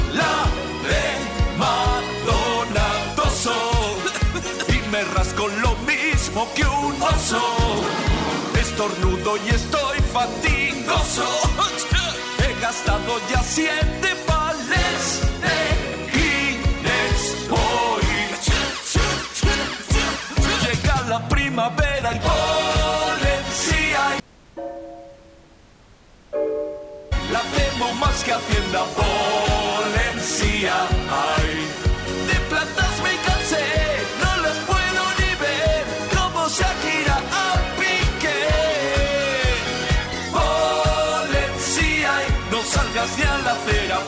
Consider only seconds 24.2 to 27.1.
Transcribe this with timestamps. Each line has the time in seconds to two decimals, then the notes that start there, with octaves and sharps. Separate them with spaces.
24.57 E4 C#5 F5
26.33 D#4 G4 A4 C5 D5